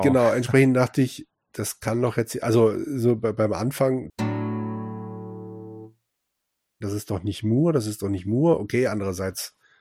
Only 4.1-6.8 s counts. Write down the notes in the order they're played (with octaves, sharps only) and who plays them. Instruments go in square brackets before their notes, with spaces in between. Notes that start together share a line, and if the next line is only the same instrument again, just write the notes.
[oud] A2 F#3 D4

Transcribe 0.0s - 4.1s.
Genau, entsprechend dachte ich, das kann doch jetzt, also so bei, beim Anfang,